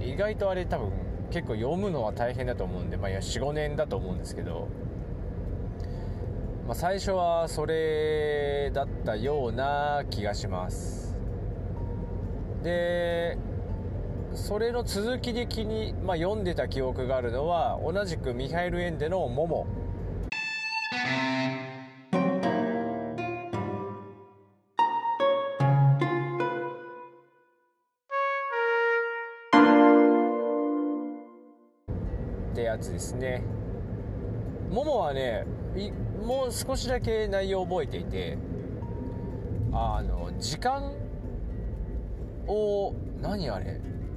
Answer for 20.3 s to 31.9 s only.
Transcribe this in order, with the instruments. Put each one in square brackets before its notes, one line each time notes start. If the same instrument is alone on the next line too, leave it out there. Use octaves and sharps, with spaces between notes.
[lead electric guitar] A5
B3
C3
[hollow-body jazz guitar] F#3 C4 G5
D#2 A#2 A#3 D#4 E4 A#5
F4
G#2 G3
A#5
C#5
C#3
F4
B4
[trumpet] C#5
A#4
[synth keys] A#3 D4 F4 B4 C6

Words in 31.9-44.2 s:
ってやつですね。モモはねもう少しだけ内容を覚えていてあの時間を何あれ